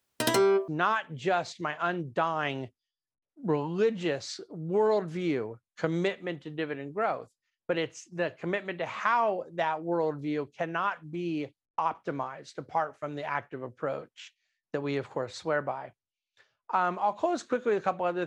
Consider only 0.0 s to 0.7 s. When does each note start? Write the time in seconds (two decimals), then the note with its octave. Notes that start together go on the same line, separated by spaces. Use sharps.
0.20 D#4
0.27 E4
0.34 G3